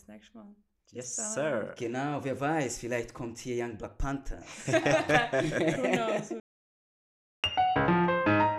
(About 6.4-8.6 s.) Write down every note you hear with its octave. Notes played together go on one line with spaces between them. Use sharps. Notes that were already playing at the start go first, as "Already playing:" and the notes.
F7
F#5
C#2
F3
C5
G#2
A#5